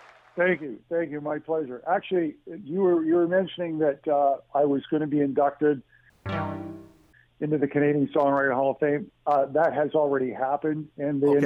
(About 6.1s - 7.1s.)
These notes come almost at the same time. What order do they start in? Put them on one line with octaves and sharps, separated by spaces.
G2 G3 E3 D#3